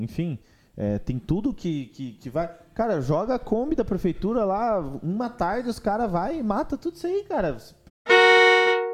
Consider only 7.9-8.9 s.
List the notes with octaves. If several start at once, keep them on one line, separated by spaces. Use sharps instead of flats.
F#4 A#4